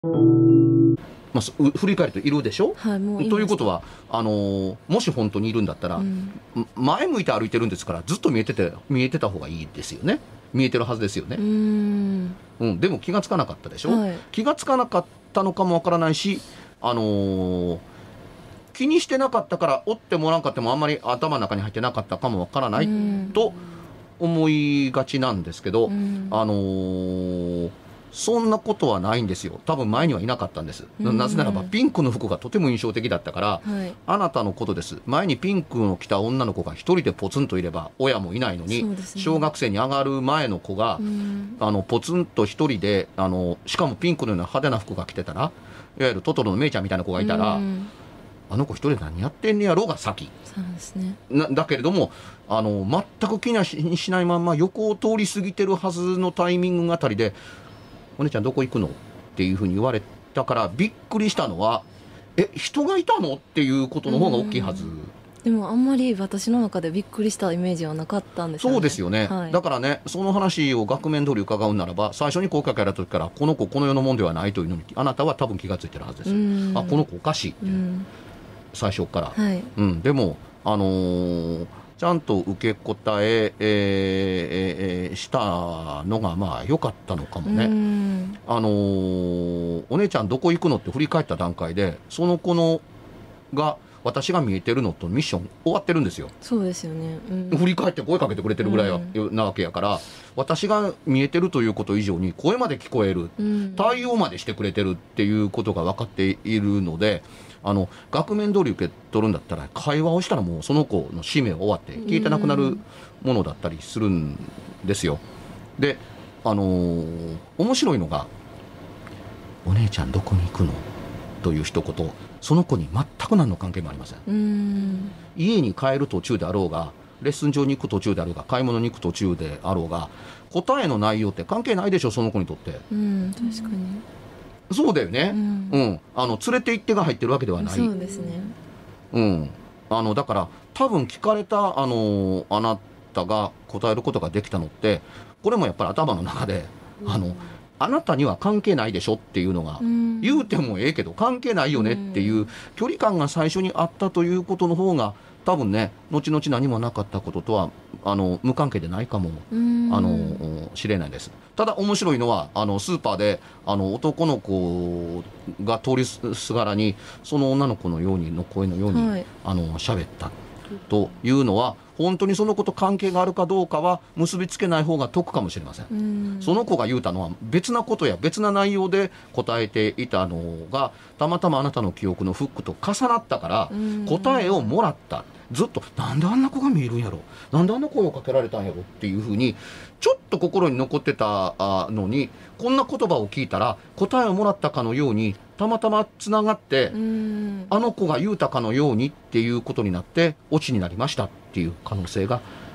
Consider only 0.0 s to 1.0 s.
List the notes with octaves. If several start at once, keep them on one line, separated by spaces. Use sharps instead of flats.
E3
B2 D3 E4
C#4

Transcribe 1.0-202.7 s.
まあ振り返るといるでしょ？はい、もうということはあのーもし本当にいるんだったら、うんん。前向いて歩いてるんですからずっと見えてて見えてた方がいいですよね見えてるはずですよね。うー、ん。うん。でも気がつかなかったでしょ、はい。気がつかなかったのかもわからないしあのー気にしてなかったから折ってもらわんかってもあんまり頭の中に入ってなかったかもわからないうん。と思いがちなんですけど、うん。あのーそんなことはないんですよ。多分前にはいなかったんです、うんなぜならばピンクの服がとても印象的だったから、はい。あなたのことです。前にピンクを着た女の子が一人でポツンといれば、親もいないのに、ね。小学生に上がる前の子が、うん。あの、ポツンと一人で、あの、しかもピンクのような派手な服が着てたら、いわゆるトトロのメイちゃんみたいな子がいたら、うん。あの子一人で何やってんねやろうが先。そうですね。なだけれども、あの、全く気にししないまんま横を通り過ぎてるはずのタイミングあたりで、お姉ちゃんどこ行くの？っていうふうに言われたから、びっくりしたのは、え、人がいたの？っていうことの方が大きいはず。でもあんまり私の中でびっくりしたイメージはなかったんですよね。そうですよね、はい、だからね、その話を額面通り伺うならば、最初に声かけられた時から、この子、この世のもんではないというのに、あなたは多分気がついてるはずです。うん。あこの子おかしい、うん。最初から。はい。うん、でも、あのーちゃんと受け答ええーえーえーしたのがまあ良かったのかもね。うんあのーお姉ちゃんどこ行くのって振り返った段階でその子のが私が見えてるのとミッション終わってるんですよ。そうですよね。うん。振り返って声かけてくれてるぐらいはなわけやから、私が見えてるということ以上に声まで聞こえる。うん。対応までしてくれてるっていうことが分かっているので、あの、額面通り受け取るんだったら、会話をしたらもうその子の使命終わって聞いてなくなるものだったりするんですよ。で、あのー面白いのが、お姉ちゃんどこに行くの？という一言、その子に全く何の関係もありません。うん家に帰る途中であろうが、レッスン場に行く途中であろうが、買い物に行く途中であろうが、答えの内容って関係ないでしょ、その子にとって。うん確かに。そうだよね。うんうん。あの、連れて行ってが入ってるわけではない。そうですね。うん。あの、だから、多分聞かれた、あの、あなたが答えることができたのって、これもやっぱり頭の中で、あの、あなたには関係ないでしょっていうのが、うん。言うてもええけど関係ないよねっていう距離感が最初にあったということの方が、多分ね、後々何もなかったこととは、あの、無関係でないかもうん。あの、知れないです。ただ面白いのは、あの、スーパーで、あの、男の子が通りすがらに、その女の子のように、の声のように、はい。あの、喋ったというのは、本当にその子と関係があるかどうかは結びつけない方が得かもしれません。うん。その子が言うたのは別なことや別な内容で答えていたのがたまたまあなたの記憶のフックと重なったからうん。答えをもらった。ずっとなんであんな子が見えるんやろ。なんであんな声をかけられたんやろっていうふうにちょっと心に残ってたあのにこんな言葉を聞いたら答えをもらったかのようにたまたまつながってうんあの子が言うたかのようにっていうことになってオチになりましたっていう可能性が、